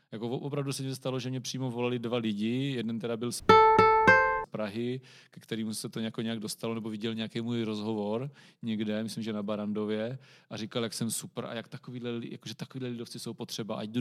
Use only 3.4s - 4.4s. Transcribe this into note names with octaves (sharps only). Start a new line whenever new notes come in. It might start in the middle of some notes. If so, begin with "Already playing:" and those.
A4
A4
C5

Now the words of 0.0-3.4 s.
Jako opravdu se mi stalo, že mě přímo volali dva lidi, jeden teda byl z